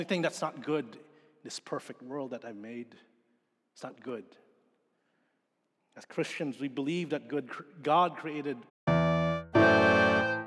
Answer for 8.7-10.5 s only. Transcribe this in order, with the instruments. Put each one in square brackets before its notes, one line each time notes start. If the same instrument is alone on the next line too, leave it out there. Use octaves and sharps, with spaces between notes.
[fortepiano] E2 [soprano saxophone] D5
[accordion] F#2 A3 [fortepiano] A2 E3 [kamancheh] C5 G5 [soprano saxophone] D5